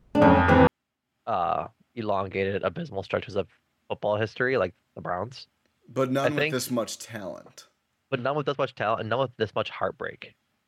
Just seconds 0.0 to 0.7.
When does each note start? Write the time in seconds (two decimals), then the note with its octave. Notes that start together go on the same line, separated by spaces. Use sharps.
0.15 D4
0.21 F2 C#4
0.48 E3 C4